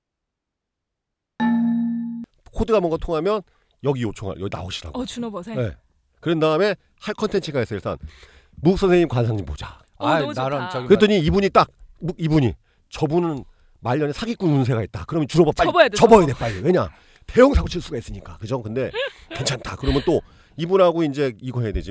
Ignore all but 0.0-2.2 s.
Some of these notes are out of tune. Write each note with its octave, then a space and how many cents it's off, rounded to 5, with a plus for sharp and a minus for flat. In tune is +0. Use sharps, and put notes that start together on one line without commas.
E3 +45 A#3 +0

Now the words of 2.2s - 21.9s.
코드가 뭔가 통하면 여기 요청할 여기 나오시라고. 어 준호버세. 네. 그런 다음에 할 컨텐츠가 있어요 일단 무 선생님 관상 좀 보자. 어, 좋다. 나는 저기 그랬더니 이분이 딱 무- 이분이 저분은 말년에 사기꾼 운세가 있다. 그러면 주로 빨리 접어야 돼, 접어야 접어. 돼 빨리. 왜냐 대형 사고 칠 수가 있으니까 그죠? 근데 괜찮다. 그러면 또 이분하고 이제 이거 해야 되지.